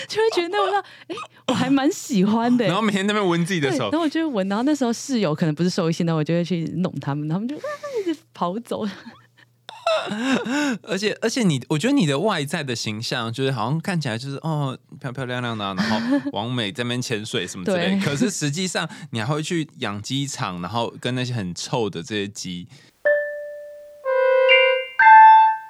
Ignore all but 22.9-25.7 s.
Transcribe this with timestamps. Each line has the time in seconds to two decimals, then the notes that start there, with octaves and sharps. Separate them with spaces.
23.05 D5 A6
24.06 B4 C5
24.49 C7 D7 F7
24.99 A5 G6 A6 C7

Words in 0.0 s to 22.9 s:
就会觉得那味道，哎，我还蛮喜欢的。然后每天那边闻自己的手，然后我就闻。然后那时候室友可能不是兽医，现在我就会去弄他们，他们就一直跑走。而且而且你，我觉得你的外在的形象就是好像看起来就是哦漂漂亮亮的，然后王美在那边潜水什么之类。可是实际上你还会去养鸡场，然后跟那些很臭的这些鸡